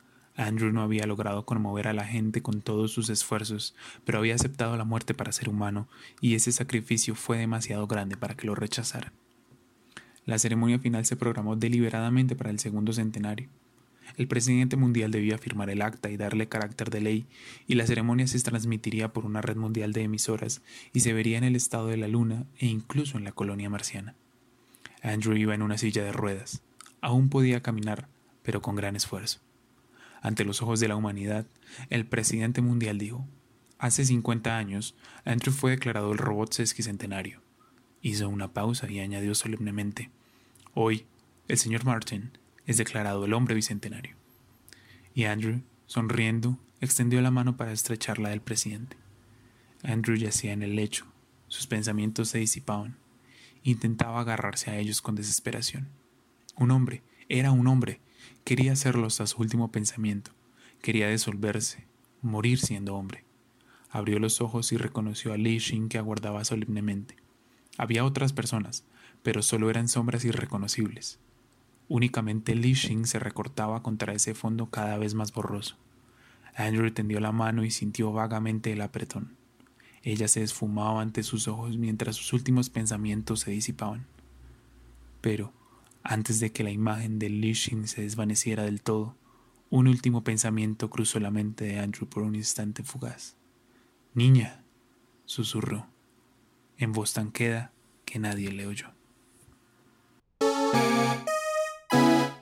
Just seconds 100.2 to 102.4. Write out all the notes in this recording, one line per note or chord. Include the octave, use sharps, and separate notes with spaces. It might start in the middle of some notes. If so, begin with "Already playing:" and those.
C#4 A4
C3 A#3 G#5 D6 C#7
D#5
C#3 B3 E4 G#5 B5